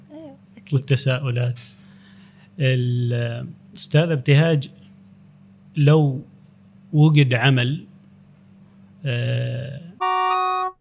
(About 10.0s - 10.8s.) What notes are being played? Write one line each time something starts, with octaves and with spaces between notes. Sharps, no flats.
F#4 A#5 D6
D#6